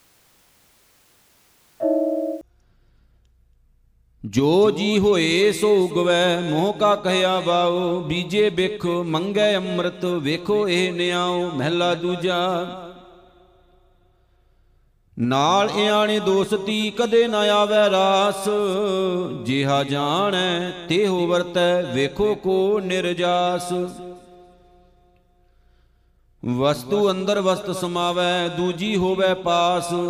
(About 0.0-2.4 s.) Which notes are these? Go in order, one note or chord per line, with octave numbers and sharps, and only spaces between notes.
D#4 E4 C#5 D#5 E5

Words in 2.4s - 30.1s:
ਜੋ ਜੀ ਹੋਏ ਸੋ ਉਗਵੈ, ਮੋਹ ਕਾ ਕਹਿਆ ਬਾਉ ਬੀਜੇ ਬਿਖ ਮੰਗੈ ਅੰਮ੍ਰਿਤ, ਵੇਖੋ ਇਹ ਨਿਆਉ, ਮਹਿਲਾ ਦੂਜਾ। ਨਾਲ ਇਆਣੇ ਦੋਸਤੀ ਕਦੇ ਨਾ ਆਵੈ ਰਾਸ। ਜਿਹਾ ਜਾਣੈ, ਤੇਹੋ ਵਰਤੈ, ਵੇਖੋ ਕੋ ਨਿਰਜਾਸ। ਵਸਤੂ ਅੰਦਰ ਵਸਤ ਸਮਾਵੈ, ਦੂਜੀ ਹੋਵੈ ਪਾਸ।